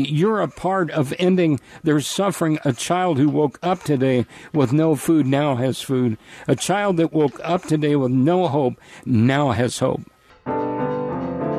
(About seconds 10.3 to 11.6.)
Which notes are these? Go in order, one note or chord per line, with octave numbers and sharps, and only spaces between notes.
B2 G3 D4 A4
D3 G3 B3
E2 C3 F3
D3 F3 A3 E4